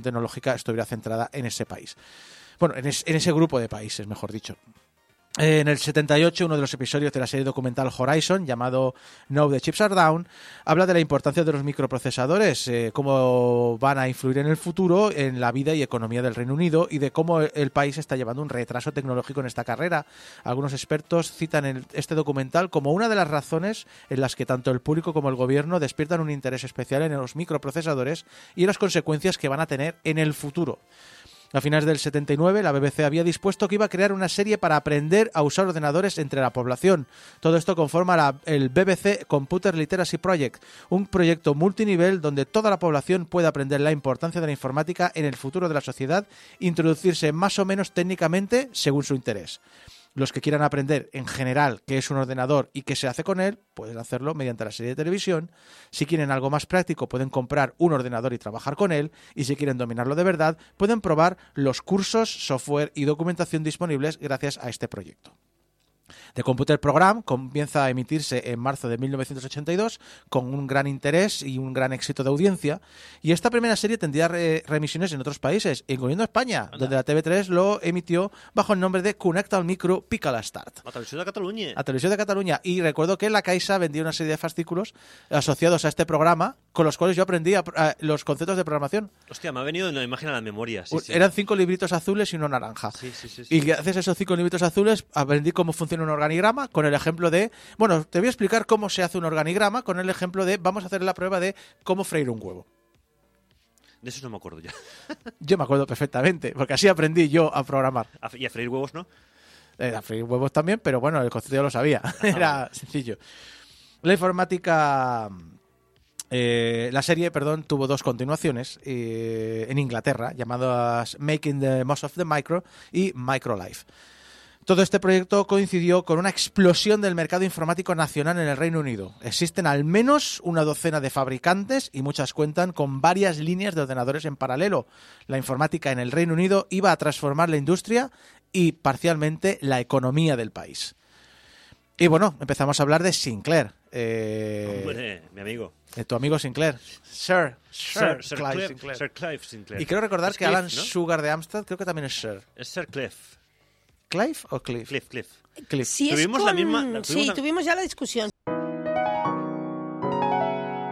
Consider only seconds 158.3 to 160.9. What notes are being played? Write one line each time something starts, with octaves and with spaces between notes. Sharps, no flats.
E3 B3 D#4 B4
D#5
F#5
G#5
A#5
D#3 F#3 B3 C#6
C#3 F#3 B3 B5
A#5
G#5
F#5
E5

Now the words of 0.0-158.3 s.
tecnológica estuviera centrada en ese país. Bueno, en, es- en ese grupo de países, mejor dicho. Eh, En el 78, uno de los episodios de la serie documental Horizon, llamado Now the Chips Are Down, habla de la importancia de los microprocesadores, eh, cómo van a influir en el futuro en la vida y economía del Reino Unido y de cómo el- país está llevando un retraso tecnológico en esta carrera. Algunos expertos citan este documental como una de las razones en las que tanto el público como el gobierno despiertan un interés especial en los microprocesadores y las consecuencias que van a tener en el futuro. A finales del 79, la BBC había dispuesto que iba a crear una serie para aprender a usar ordenadores entre la población. Todo esto conforma el BBC Computer Literacy Project, un proyecto multinivel donde toda la población puede aprender la importancia de la informática en el futuro de la sociedad, introducirse más o menos técnicamente según su interés. Los que quieran aprender en general qué es un ordenador y qué se hace con él, pueden hacerlo mediante la serie de televisión. Si quieren algo más práctico, pueden comprar un ordenador y trabajar con él. Y si quieren dominarlo de verdad, pueden probar los cursos, software y documentación disponibles gracias a este proyecto. The Computer Program comienza a emitirse en marzo de 1982 con un gran interés y un gran éxito de audiencia. Y esta primera serie tendría re- remisiones en otros países, incluyendo España, donde la TV3 lo emitió bajo el nombre de Connect al Micro Pica Start A Televisió de Catalunya. a Televisión de Cataluña. Y recuerdo que la Caixa vendía una serie de fascículos asociados a este programa, con los cuales yo aprendí a- a- los conceptos de programación. Hostia, me ha venido una imagen a la memoria. Sí, sí. Eran cinco libritos azules y uno naranja. Sí, sí, sí. Y gracias a esos cinco libritos azules aprendí cómo funciona un organigrama con el ejemplo de, bueno, te voy a explicar cómo se hace un organigrama con el ejemplo de, vamos a hacer la prueba de cómo freír un huevo. De eso no me acuerdo ya. Yo me acuerdo perfectamente, porque así aprendí yo a programar. Y a freír huevos, ¿no? Eh, a freír huevos también, pero bueno, el concepto ya lo sabía. Era sencillo. La informática. Eh, la serie, perdón, tuvo dos continuaciones eh, en Inglaterra, llamadas Making the Most of the Micro y Microlife. Todo este proyecto coincidió con una explosión del mercado informático nacional en el Reino Unido. Existen al menos una docena de fabricantes y muchas cuentan con varias líneas de ordenadores en paralelo. La informática en el Reino Unido iba a transformar la industria y parcialmente la economía del país. Y bueno, empezamos a hablar de Sinclair. Eh, Hombre, mi amigo. de tu amigo Sinclair. Sir, Sir, Sir, Sir Clive Clive, Sinclair. Sir Clive Sinclair. Y quiero recordar Es que Cliff, Alan ¿no? Sugar de Amstrad creo que también es Sir. Es Sir Cliff. ¿Clive o Cliff? Cliff, Cliff. Cliff. Si Tuvimos la misma- la- sí, tuvimos la- tuvimos ya la discusión.